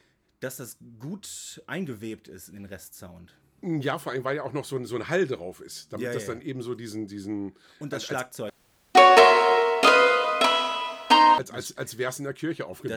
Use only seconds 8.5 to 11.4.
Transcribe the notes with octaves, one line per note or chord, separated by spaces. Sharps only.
F#4 C#5
A#4 E5 C6
B4 C5 D#5 F5
E5 B5
D#4 C5 A#5 C6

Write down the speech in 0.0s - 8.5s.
dass das gut eingewebt ist in den Restsound. Ja, vor allem, weil ja auch noch so ein, so ein Hall drauf ist, damit ja, das ja. dann eben so diesen, diesen und das als, Schlagzeug.